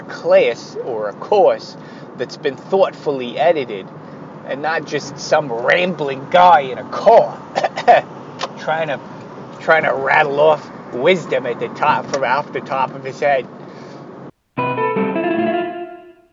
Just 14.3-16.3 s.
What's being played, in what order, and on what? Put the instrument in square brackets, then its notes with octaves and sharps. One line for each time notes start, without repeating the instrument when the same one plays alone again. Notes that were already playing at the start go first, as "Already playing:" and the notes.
[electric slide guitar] C3 B4
A4
G3 C4 A4
E4
F4
E4
A2 F4
E4
F4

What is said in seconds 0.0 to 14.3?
a class or a course that's been thoughtfully edited and not just some rambling guy in a car trying to trying to rattle off wisdom at the top from off the top of his head.